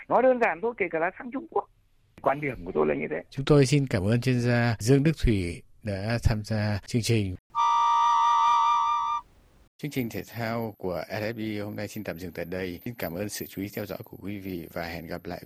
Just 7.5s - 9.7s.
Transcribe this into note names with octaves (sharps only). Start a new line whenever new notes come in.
A#5 B5 D6 D#6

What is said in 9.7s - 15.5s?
Chương trình thể thao của RFI hôm nay xin tạm dừng tại đây. Xin cảm ơn sự chú ý theo dõi của quý vị và hẹn gặp lại